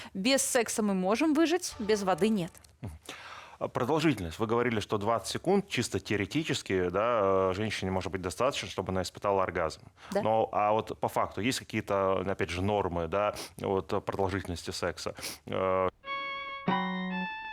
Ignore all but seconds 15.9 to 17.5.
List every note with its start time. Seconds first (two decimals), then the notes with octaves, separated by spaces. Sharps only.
16.05 C#5 C#6
16.68 F#3 G5 B5 C6 A#6
17.11 A5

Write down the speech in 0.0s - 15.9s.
Без секса мы можем выжить, без воды нет. А Продолжительность. Вы говорили, что 20 секунд чисто теоретически да, э, женщине может быть достаточно, чтобы она испытала оргазм. Да. Но а вот по факту есть какие-то, опять же, нормы да, вот, продолжительности секса, Э,